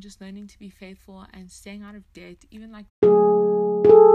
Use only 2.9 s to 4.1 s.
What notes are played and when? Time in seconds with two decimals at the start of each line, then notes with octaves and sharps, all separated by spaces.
3.02 D3 F#3 A3 G#4
3.85 G#4
3.89 A4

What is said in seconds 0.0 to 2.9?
just learning to be faithful and staying out of debt, even like